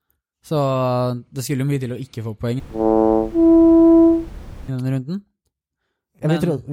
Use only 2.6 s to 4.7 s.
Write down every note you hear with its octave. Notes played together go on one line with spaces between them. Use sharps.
A2
E4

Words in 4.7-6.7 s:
i denne runden. Ja, vi, trodde,